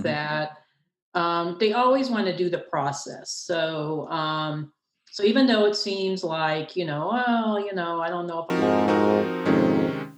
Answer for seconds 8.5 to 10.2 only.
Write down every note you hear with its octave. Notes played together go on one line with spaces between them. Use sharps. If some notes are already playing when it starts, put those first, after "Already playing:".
Already playing: F3 C4 D#4 F#4 A#4
F2 G#2
F3 C4 D#4 F#4 A#4
F2 G#2 C3 D#3 G#3 C#4